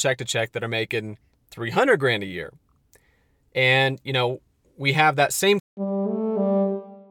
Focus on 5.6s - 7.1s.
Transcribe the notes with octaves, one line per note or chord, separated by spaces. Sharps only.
G3
A3
G3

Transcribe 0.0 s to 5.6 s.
check to check that are making 300 grand a year. And, you know, we have that same